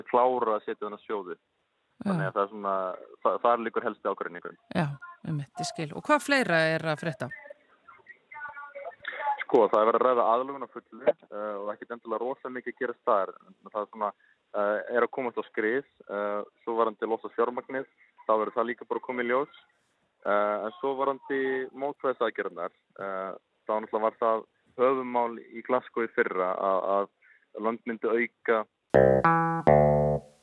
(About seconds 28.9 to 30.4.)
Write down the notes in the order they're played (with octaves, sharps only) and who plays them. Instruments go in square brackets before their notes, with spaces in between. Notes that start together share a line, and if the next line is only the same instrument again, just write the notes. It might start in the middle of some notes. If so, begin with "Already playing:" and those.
[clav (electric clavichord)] C2
E3
D2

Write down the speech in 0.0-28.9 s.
að klára að setja þennan sjóðu þannig að það er svona, það, er líkur helsti ágræningur Já, um þetta skil. Og hvað fleira er að frétta? Sko, það er verið að ræða aðlugun á fullu uh, og ekkert endilega rosa mikið gerast þar en það er svona, uh, er að komast á skrið uh, svo varandi losa fjármagnið þá verður það líka bara að koma í ljós en svo varandi mótvæðisaðgerðnar uh, þá náttúrulega var það höfumál í Glasgow í fyrra að, að land myndi auka